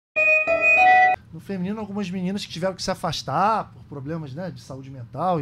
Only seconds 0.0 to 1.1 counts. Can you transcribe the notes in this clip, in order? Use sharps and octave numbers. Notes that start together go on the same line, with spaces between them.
D#5 D#7
E5
D#7
F#5
B6